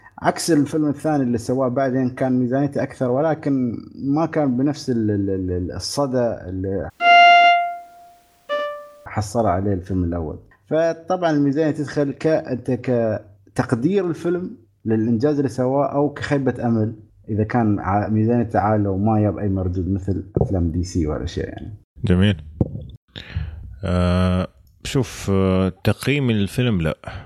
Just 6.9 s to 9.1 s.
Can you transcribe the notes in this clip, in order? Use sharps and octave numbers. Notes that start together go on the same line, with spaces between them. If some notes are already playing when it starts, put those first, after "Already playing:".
F5
D5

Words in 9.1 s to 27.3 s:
حصل عليه الفيلم الأول. فطبعا الميزانية تدخل ك أنت كتقدير الفيلم للإنجاز اللي سواه أو كخيبة أمل إذا كان ميزانيته عاليه وما جاب أي مردود مثل أفلام دي سي والاشياء يعني. جميل. آه شوف آه تقييمي للفيلم لا.